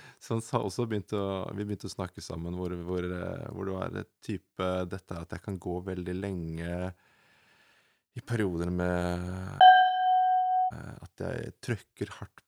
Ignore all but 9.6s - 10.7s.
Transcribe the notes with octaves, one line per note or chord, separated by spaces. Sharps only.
F#5